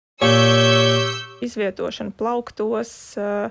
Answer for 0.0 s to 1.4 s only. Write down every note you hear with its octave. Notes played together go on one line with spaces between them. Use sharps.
A#2 G4 C#5 C#6 E6 G6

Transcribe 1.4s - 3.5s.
izvietošana plauktos,